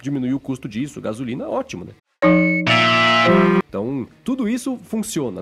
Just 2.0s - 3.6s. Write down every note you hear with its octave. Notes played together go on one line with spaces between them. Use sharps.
F3 D#4 C#5 C#7
A#2 E5
F3 G3 C5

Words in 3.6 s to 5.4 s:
Então, tudo isso funciona.